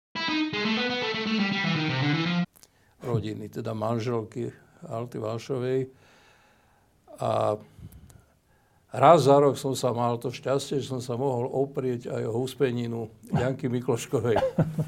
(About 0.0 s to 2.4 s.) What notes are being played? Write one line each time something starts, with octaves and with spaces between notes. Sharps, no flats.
E4
D#4
G#3
A3
B3
B3
A3
A3
A3
G3
G3
E3
D#3
C3
D3
E3
F3